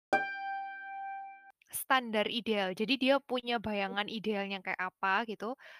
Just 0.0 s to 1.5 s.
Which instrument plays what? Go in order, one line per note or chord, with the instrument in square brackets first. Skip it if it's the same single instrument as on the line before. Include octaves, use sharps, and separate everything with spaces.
[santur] G5